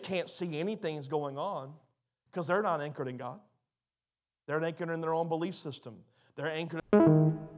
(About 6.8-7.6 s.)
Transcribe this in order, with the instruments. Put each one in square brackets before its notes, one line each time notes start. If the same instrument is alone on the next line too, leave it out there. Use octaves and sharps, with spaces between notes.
[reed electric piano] G#3
E4
D#3